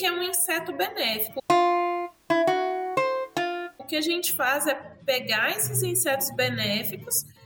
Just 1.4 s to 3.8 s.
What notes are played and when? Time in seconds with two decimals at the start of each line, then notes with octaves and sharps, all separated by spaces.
1.50 F4
2.30 E4
2.47 F#4
2.97 C5
3.37 F4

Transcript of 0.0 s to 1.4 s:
é um inseto benéfico.